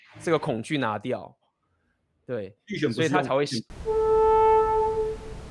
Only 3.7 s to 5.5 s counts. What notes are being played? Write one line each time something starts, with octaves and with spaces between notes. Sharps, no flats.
A4